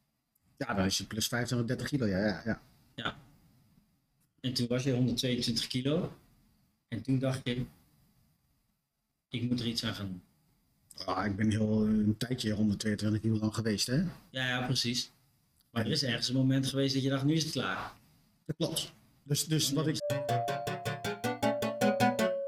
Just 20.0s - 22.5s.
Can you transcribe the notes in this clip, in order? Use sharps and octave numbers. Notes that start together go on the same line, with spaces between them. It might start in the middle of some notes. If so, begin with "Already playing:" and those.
Already playing: D5
C#3
B2 D3 F5
C#3 F3
D3 F#3
D3 F#3
F3 G#3
B3 D4
A3 C#4 D5
A3 C#4
G#3 B3 C#5
G#3 B3
F#3 A3 C#5